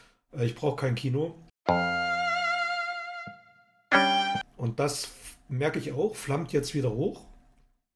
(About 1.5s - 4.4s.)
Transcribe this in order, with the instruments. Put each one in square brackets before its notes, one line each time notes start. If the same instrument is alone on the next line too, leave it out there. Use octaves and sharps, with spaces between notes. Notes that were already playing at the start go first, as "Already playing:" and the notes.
[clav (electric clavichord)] F2 [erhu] F5
[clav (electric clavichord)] G3 C#4 D4 [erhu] G5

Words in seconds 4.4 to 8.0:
Und das merke ich auch, flammt jetzt wieder hoch.